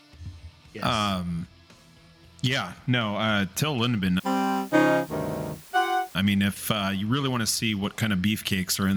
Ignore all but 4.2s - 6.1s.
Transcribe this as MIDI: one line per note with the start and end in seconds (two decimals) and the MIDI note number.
4.24 4.60 55
4.24 4.60 60
4.72 4.99 49
4.72 4.99 53
4.72 4.99 61
4.72 4.99 63
5.09 5.52 38
5.09 5.52 43
5.09 5.52 48
5.09 5.52 51
5.74 6.00 65
5.74 6.00 67
5.74 6.00 78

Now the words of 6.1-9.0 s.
I mean, if uh, you really want to see what kind of beefcakes are in